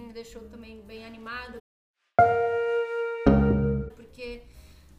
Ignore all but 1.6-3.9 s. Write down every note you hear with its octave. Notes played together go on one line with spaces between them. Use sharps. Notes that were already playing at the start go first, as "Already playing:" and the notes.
A#4 F5
C#2 C#3